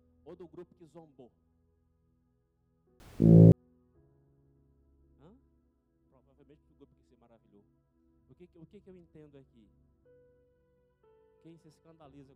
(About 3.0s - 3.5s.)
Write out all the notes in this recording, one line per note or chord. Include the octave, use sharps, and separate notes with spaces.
A1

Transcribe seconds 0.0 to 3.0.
ou do grupo que zombou?